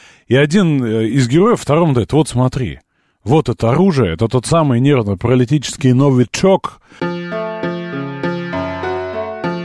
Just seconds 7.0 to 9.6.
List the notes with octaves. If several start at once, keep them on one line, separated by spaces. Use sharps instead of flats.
F3
A3
F3
C#3
F3
F#2
F#4
A3
F3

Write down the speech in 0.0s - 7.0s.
И один э, из героев второму говорит, вот смотри, вот это оружие, это тот самый нервно-паралитический новичок,